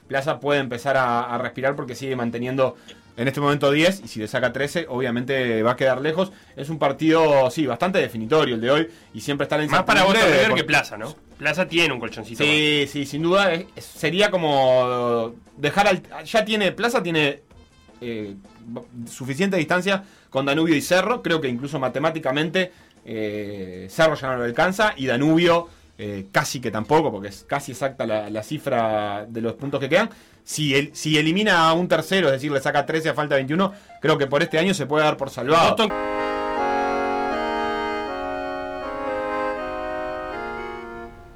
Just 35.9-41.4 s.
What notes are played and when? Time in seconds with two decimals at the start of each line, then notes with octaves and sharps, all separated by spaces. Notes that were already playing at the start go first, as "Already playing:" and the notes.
Already playing: C4 D#4 G#4
36.18 A#4 A#5
36.55 A#3 C#4 F#4 G#4 G#5
37.30 A#3 D#4 G#4 D#5
38.06 C#4 F#4
38.80 C4 C#4 D#4 G#4 C#5
39.06 C5
39.31 C5
39.56 C4 D#4 F#4 D#5
40.31 A#3 F4 G#4 F5
40.56 F#4 F#5